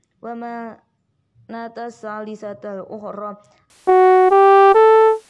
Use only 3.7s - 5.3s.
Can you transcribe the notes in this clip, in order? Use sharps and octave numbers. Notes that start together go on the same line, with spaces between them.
F#4
G4
A4